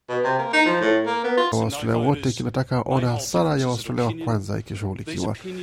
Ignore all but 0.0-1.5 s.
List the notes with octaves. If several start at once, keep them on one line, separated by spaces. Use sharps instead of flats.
B2
C3
A#3
D#4
F3
A2
A#3
B3
F4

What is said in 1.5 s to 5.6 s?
Waaustralia wote kinataka ona hasara ya Waaustralia wa kwanza ikishughulikiwa.